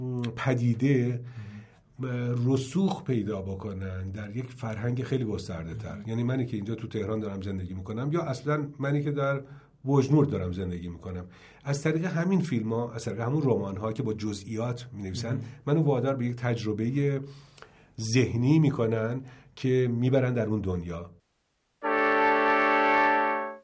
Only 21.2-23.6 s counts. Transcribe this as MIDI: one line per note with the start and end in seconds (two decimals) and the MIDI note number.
21.84 23.57 57
21.84 23.57 62
21.84 23.57 67
21.84 23.57 69
21.84 23.57 73